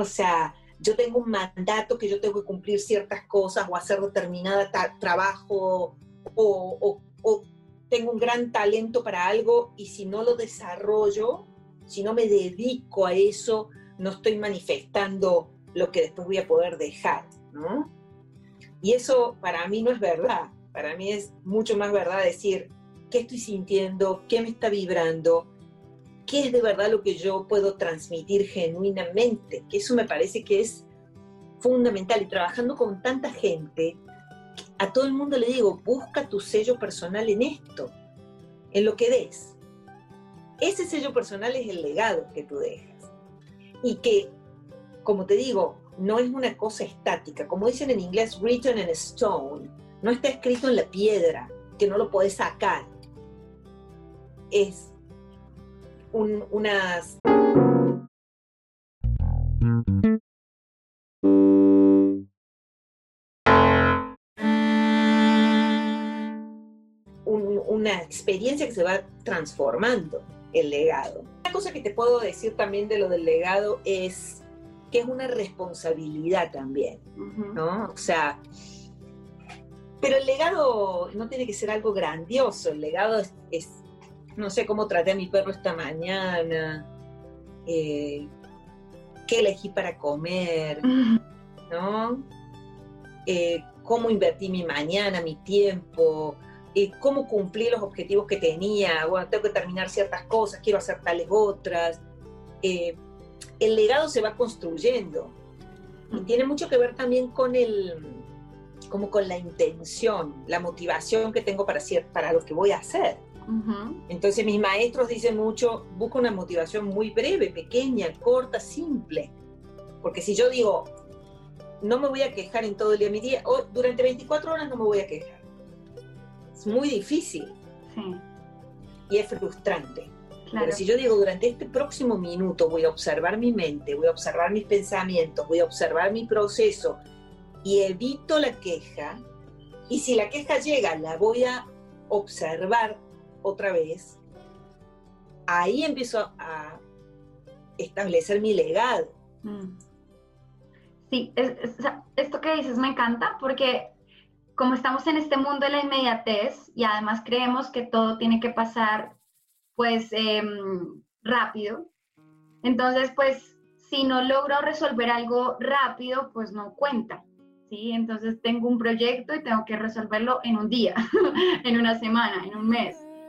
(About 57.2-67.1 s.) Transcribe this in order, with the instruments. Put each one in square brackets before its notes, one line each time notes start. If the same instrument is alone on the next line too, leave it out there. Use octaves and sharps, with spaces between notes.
[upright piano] A#3 C#4 D4 G4 G#4
C#3 F3 F#3 A#3 B3
[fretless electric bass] A#1
E1
A#2
G2
A3
[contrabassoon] G2
[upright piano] F1
[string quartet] A3 D4